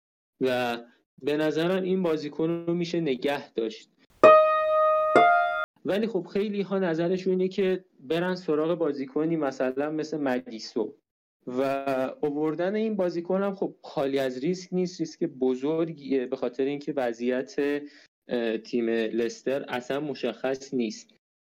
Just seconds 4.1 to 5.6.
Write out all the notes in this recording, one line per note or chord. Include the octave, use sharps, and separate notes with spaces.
D#5
F5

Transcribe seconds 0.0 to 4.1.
و به نظرم این بازیکن رو میشه نگه داشت.